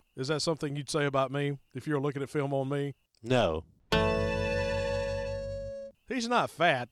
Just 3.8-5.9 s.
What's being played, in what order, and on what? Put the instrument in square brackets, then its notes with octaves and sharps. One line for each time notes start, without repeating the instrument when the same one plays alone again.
[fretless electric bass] G1 F#2 E3 [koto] A3 [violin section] B4 A5 [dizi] C#5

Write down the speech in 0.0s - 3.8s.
Is that something you'd say about me if you're looking at film on me? No.